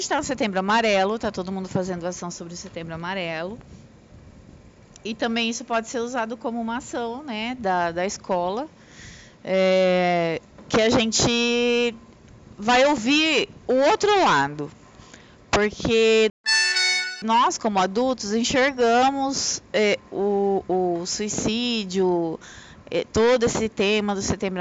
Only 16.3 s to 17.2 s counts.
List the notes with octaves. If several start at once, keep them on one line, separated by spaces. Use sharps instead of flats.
A3 F#4 A5
F#5